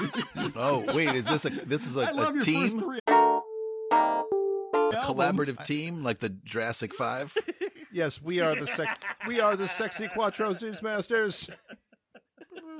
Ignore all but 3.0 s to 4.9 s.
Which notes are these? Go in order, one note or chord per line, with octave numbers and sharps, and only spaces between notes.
A3 D4 F#4 A4 A#4
C3 D#3 G3 A#3
G4
D4 F4 A4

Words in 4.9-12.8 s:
a albums. collaborative team like the Jurassic Five? yes, we are the sec- we are the Sexy Quattro Jizz Masters.